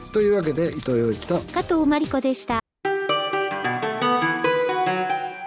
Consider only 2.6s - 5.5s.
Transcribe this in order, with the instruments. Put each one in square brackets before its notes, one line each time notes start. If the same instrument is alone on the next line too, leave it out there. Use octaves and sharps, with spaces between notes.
[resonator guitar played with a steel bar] G4
D5
G4
G2
B2
A3
B3
E3
B4
F#4
F#3
G5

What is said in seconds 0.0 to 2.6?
というわけで伊藤洋一と加藤真理子でした。